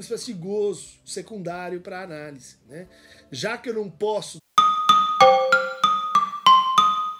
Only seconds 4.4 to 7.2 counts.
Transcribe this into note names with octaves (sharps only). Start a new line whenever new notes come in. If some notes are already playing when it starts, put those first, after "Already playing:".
D#6
D#6
C5 G5 D6
F6
D#6
D6
C6
D#6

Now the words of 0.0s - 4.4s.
espécie de gozo secundário para análise. Né? Já que eu não posso